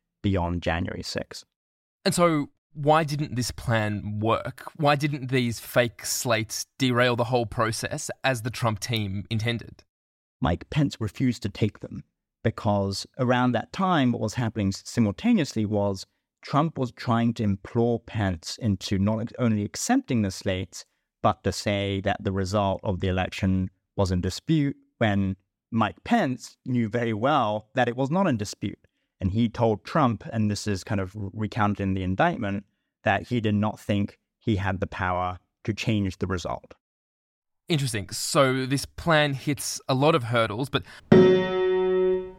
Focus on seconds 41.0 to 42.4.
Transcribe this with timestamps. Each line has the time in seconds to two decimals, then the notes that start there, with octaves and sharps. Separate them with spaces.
41.12 F#3